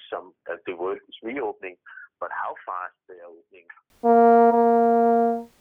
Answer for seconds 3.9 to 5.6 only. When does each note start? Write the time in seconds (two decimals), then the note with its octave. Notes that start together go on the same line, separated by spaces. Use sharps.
4.05 A#3
4.53 A#3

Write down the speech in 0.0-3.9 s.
some of the world is reopening. But how fast they are opening,